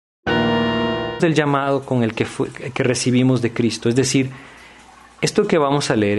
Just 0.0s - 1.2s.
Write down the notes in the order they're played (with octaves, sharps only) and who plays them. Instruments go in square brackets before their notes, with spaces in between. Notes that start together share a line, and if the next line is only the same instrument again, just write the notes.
[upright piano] A#1 D#2 F#6 [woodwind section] E3 A3 F4 [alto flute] A#3 [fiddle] A#4